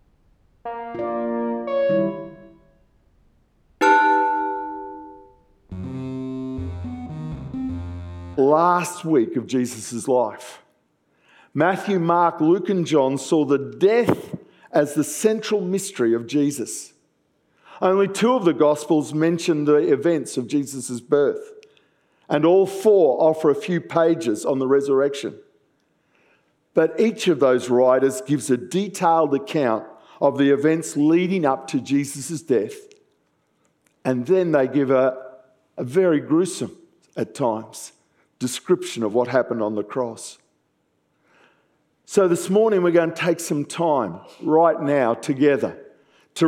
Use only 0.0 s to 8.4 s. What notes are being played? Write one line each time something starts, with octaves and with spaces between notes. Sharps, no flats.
A#3
F4 D5
C#5
D#3 G3 E4
D#4 G4 B4 A5 F6 F#6
F#2
C3
F2
B3
D#3
C2
C4
F2